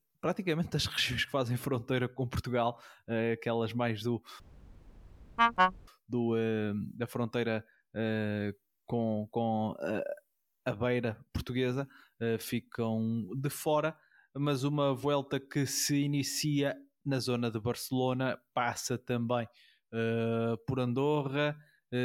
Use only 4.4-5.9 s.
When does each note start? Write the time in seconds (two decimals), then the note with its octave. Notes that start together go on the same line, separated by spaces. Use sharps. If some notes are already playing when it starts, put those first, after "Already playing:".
5.39 A#3
5.58 F#3